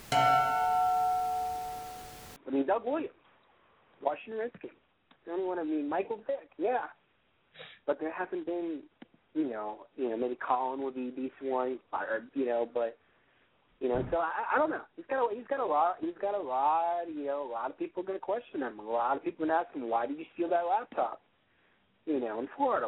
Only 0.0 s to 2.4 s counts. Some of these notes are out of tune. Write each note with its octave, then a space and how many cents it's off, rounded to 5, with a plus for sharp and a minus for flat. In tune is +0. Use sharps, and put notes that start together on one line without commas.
A4 +35 F#5 -10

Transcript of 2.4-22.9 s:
I mean, Doug Williams, Washington Redskins. The only one, I mean, Michael Vick, yeah. But there hasn't been, you know, you know, maybe Colin would be a decent one, or, you know, but, you know, so I, I don't know. He's got a, he's got a lot, he's got a lot, you know, a lot of people going to question him. A lot of people are going to ask him, why did you steal that laptop? you know, in Florida.